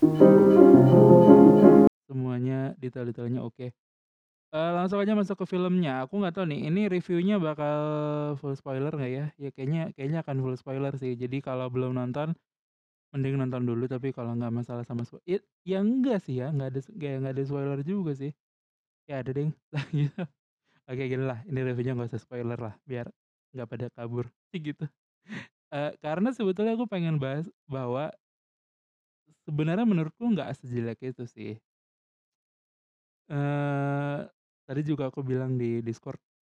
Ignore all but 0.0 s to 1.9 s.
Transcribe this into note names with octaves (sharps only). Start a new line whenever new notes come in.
D#3
G3 C4 D#4
G3
C#4 F4
C3
F3 G#3
F3
G#3 C#4 F4
D#3
G#3 C#4 F4